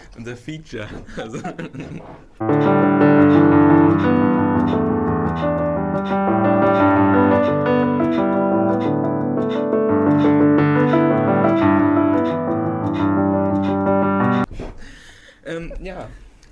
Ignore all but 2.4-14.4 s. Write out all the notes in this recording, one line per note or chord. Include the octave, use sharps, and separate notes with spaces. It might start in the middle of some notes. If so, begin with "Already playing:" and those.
Already playing: A2
D3
G3
D3
D3
G2
E3
G2
E3
G2
B3
G2
G2
E2
A3
E2
E2
E2
D4
D4
G3
G3
G3
A2
D4
G3
G2
G2
B3
D4
D3
B3
B3
E4
G3
G3
A2
B3
D3
E4
B3
A3
D4
A3
G2
D3
D3
D3
D3
B3
E4
A2
G3
E4
G2
G2
E4
B3
E3
A2
E3
G2
G2
G3
D4
G2
G3
G3
G3
B2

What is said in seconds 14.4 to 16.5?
ähm, ja,